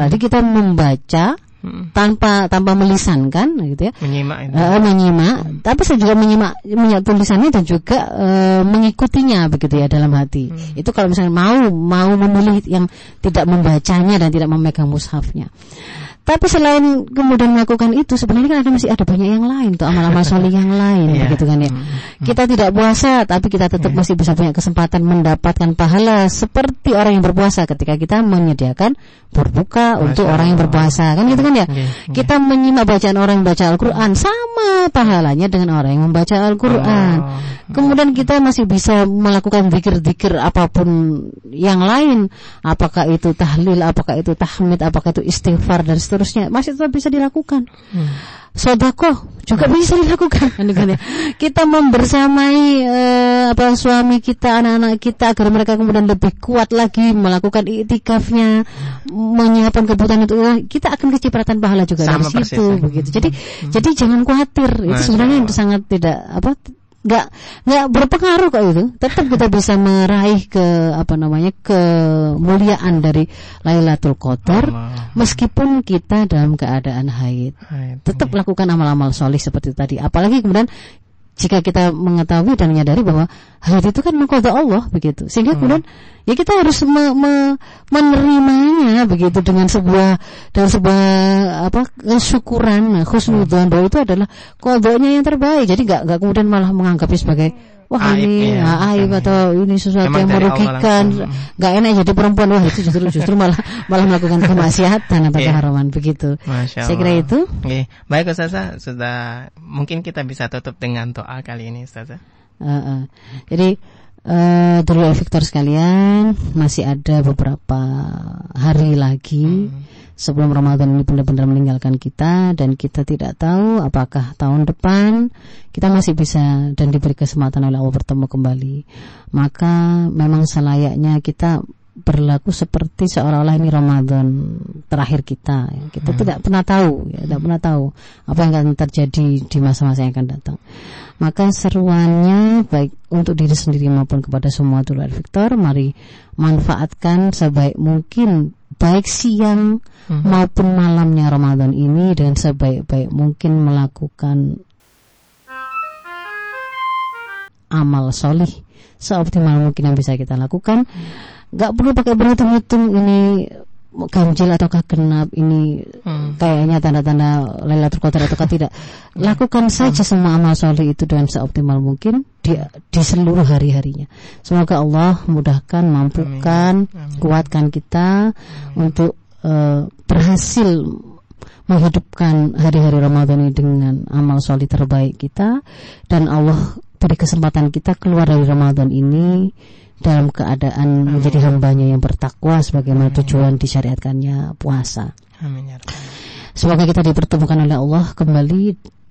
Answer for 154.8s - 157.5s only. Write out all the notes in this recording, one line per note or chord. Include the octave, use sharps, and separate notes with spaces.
C4
E6
D#5
F4
G#4
C5
C6
A#4
G4